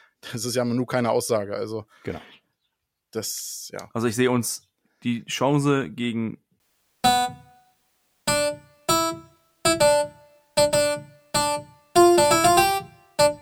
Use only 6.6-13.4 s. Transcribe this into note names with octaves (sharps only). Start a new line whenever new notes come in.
B3
D4
E4
E4
D4
D4
D4
D4
F4
D4
E4
F4
G4
D4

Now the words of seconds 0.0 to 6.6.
das ist ja nur keine Aussage. Also Genau. das, ja. Also ich sehe uns die Chance gegen